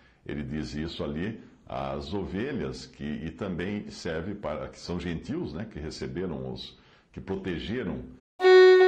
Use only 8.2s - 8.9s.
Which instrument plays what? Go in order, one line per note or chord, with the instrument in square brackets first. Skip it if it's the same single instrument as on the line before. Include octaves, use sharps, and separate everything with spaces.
[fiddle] F#4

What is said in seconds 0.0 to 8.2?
Ele diz isso ali às ovelhas que e também serve para que são gentios, né, que receberam os que protegeram